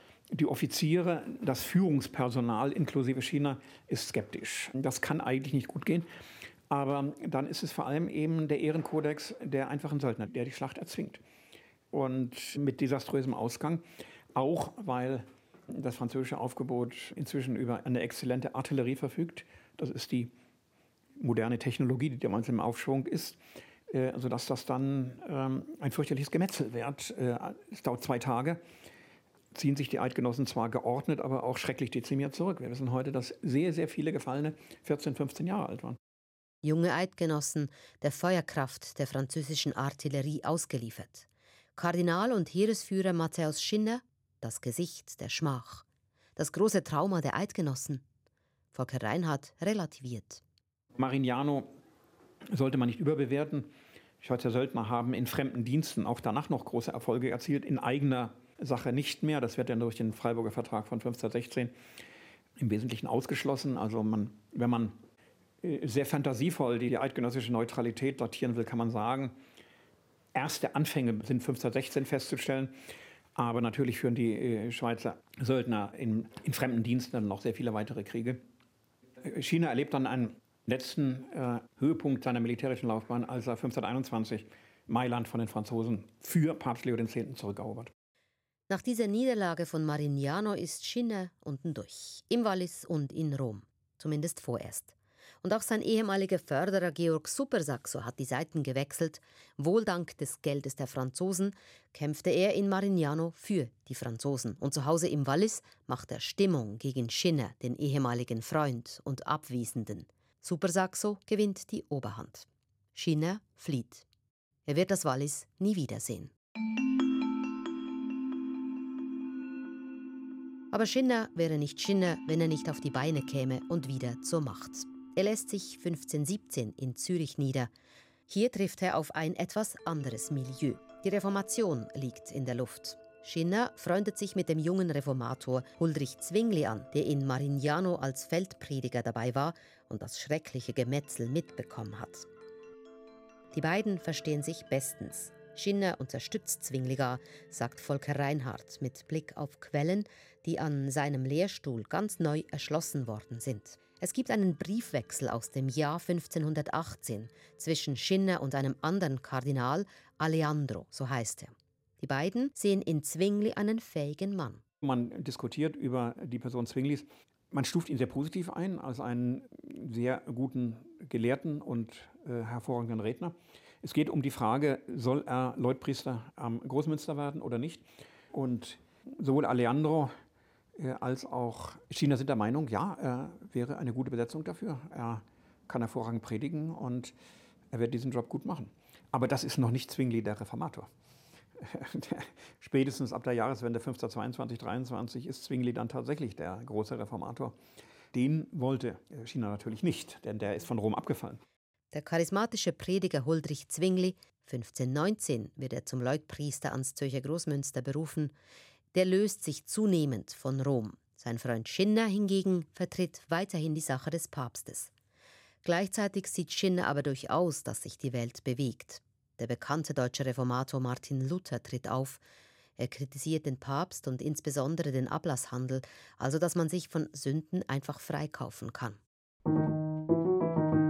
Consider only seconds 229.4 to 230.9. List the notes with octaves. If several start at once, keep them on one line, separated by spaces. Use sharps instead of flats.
D#3 D#4
D#3 D#4
D#3 D#4
E3 E4
F#3 F#4
E3 E4
D#3 D#4
D#3 D#4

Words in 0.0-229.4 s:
Die Offiziere, das Führungspersonal inklusive China ist skeptisch. Das kann eigentlich nicht gut gehen. Aber dann ist es vor allem eben der Ehrenkodex der einfachen Söldner, der die Schlacht erzwingt. Und mit desaströsem Ausgang, auch weil das französische Aufgebot inzwischen über eine exzellente Artillerie verfügt. Das ist die moderne Technologie, die damals im Aufschwung ist, äh, sodass das dann ähm, ein fürchterliches Gemetzel wird. Äh, es dauert zwei Tage, ziehen sich die Eidgenossen zwar geordnet, aber auch schrecklich dezimiert zurück. Wir wissen heute, dass sehr, sehr viele Gefallene 14, 15 Jahre alt waren. Junge Eidgenossen der Feuerkraft der französischen Artillerie ausgeliefert. Kardinal und Heeresführer Matthäus Schinner, das Gesicht der Schmach. Das große Trauma der Eidgenossen. Volker Reinhardt relativiert. Marignano sollte man nicht überbewerten. Schweizer Söldner haben in fremden Diensten auch danach noch große Erfolge erzielt, in eigener Sache nicht mehr. Das wird dann durch den Freiburger Vertrag von 1516 im Wesentlichen ausgeschlossen. Also man, wenn man äh, sehr fantasievoll die, eidgenössische Neutralität datieren will, kann man sagen, erste Anfänge sind 1516 festzustellen. Aber natürlich führen die äh, Schweizer Söldner in, in fremden Diensten noch sehr viele weitere Kriege. Äh, China erlebt dann einen letzten äh, Höhepunkt seiner militärischen Laufbahn, als er 1521 Mailand von den Franzosen für Papst Leo X. zurückerobert. Nach dieser Niederlage von Marignano ist Schinner unten durch, im Wallis und in Rom, zumindest vorerst. Und auch sein ehemaliger Förderer Georg Supersaxo hat die Seiten gewechselt. Wohl dank des Geldes der Franzosen kämpfte er in Marignano für die Franzosen. Und zu Hause im Wallis macht er Stimmung gegen Schinner, den ehemaligen Freund und Abwiesenden. Supersaxo gewinnt die Oberhand. Schinner flieht. Er wird das Wallis nie wiedersehen. Aber Schinner wäre nicht Schinner, wenn er nicht auf die Beine käme und wieder zur Macht. Er lässt sich 1517 in Zürich nieder. Hier trifft er auf ein etwas anderes Milieu. Die Reformation liegt in der Luft. Schinner freundet sich mit dem jungen Reformator Huldrych Zwingli an, der in Marignano als Feldprediger dabei war und das schreckliche Gemetzel mitbekommen hat. Die beiden verstehen sich bestens. Schinner unterstützt Zwingli gar, sagt Volker Reinhardt mit Blick auf Quellen, die an seinem Lehrstuhl ganz neu erschlossen worden sind. Es gibt einen Briefwechsel aus dem Jahr 1518 zwischen Schinner und einem anderen Kardinal, Aleandro, so heißt er. Die beiden sehen in Zwingli einen fähigen Mann. Man diskutiert über die Person Zwinglis. Man stuft ihn sehr positiv ein, als einen sehr guten Gelehrten und äh, hervorragenden Redner. Es geht um die Frage, soll er Leutpriester am Großmünster werden oder nicht? Und sowohl Aleandro äh, als auch China sind der Meinung, ja, er wäre eine gute Besetzung dafür. Er kann hervorragend predigen und er wird diesen Job gut machen. Aber das ist noch nicht Zwingli der Reformator. Spätestens ab der Jahreswende 1522, 23 ist Zwingli dann tatsächlich der große Reformator. Den wollte China natürlich nicht, denn der ist von Rom abgefallen. Der charismatische Prediger Huldrych Zwingli, 1519 wird er zum Leutpriester ans Zürcher Großmünster berufen, der löst sich zunehmend von Rom. Sein Freund Schinner hingegen vertritt weiterhin die Sache des Papstes. Gleichzeitig sieht Schinner aber durchaus, dass sich die Welt bewegt. Der bekannte deutsche Reformator Martin Luther tritt auf. Er kritisiert den Papst und insbesondere den Ablasshandel, also dass man sich von Sünden einfach freikaufen kann.